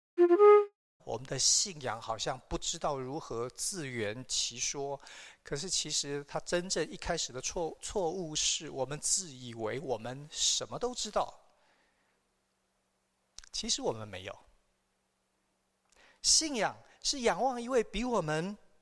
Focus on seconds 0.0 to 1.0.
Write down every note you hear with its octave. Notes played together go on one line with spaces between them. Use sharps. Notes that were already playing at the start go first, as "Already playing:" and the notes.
F4
F4
G#4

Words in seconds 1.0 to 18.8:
我们的信仰好像不知道如何自圆其说。可是其实他真正一开始的错错误，是我们自以为我们什么都知道。其实我们没有。信仰是仰望一位比我们